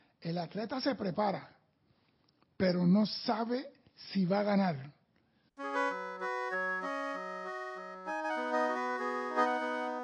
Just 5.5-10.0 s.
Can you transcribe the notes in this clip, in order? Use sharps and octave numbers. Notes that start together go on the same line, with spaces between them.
C#4
G#4
B4
F#3
F#4 B4
F#3 C#5
C#4 D#5
F#3
F#4
F#3
D#4 G#5
G#5
F#5
B3
D#5
F#4
B4
B3 G#4
D#4
D#5
F#5
B3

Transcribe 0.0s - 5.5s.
El atleta se prepara, pero no sabe si va a ganar.